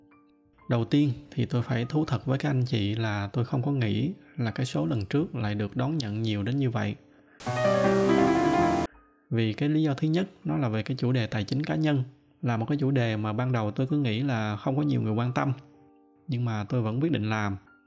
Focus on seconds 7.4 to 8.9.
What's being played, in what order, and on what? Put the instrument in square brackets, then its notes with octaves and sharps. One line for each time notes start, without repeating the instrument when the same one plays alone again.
[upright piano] B2
D#5
G3 D5
C#5
C2 G4
C4
E4
D#2 F4
E4
F4
D3 E4
F4
F1 E4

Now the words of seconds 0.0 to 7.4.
đầu tiên thì tôi phải thú thật với các anh chị là tôi không có nghĩ là cái số lần trước lại được đón nhận nhiều đến như vậy.